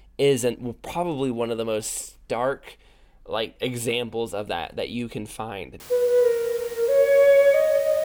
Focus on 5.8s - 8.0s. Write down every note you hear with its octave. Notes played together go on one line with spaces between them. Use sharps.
B4
B4
A#4
C#5
D#5